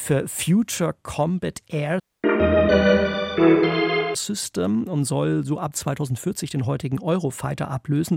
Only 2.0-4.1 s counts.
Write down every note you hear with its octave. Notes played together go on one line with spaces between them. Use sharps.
A3 D4 D#4 F4 G4 A#4
E2 G#3 D#5
G3 B4 D5 F#6
D6
E3 E4 F#4 G#4 A4
G#4 F5 C6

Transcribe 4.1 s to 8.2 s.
System und soll so ab 2040 den heutigen Eurofighter ablösen.